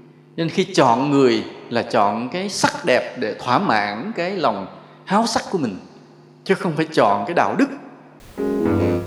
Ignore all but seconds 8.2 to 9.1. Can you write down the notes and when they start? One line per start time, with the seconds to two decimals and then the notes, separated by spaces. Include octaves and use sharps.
8.38 F#2 G#3
8.59 E2
8.65 G2
8.79 F2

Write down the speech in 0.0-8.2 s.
Nên khi chọn người là chọn cái sắc đẹp để thỏa mãn cái lòng háo sắc của mình, chứ không phải chọn cái đạo đức